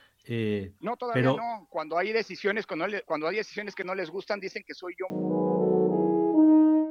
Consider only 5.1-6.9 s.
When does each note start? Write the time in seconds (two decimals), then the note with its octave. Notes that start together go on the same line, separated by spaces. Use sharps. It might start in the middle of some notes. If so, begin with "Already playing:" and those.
Already playing: G#2 D#3 F#3 B3 D#4
5.28 G#4 B4
5.59 F#4 A4
5.89 E4 G#4
6.34 D#4